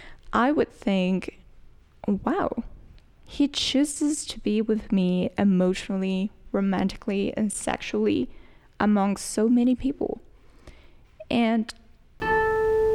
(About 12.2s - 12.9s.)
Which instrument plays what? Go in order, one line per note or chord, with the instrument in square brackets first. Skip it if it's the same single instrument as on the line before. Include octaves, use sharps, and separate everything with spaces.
[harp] A4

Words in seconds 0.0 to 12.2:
I would think, wow, he chooses to be with me emotionally, romantically, and sexually among so many people. And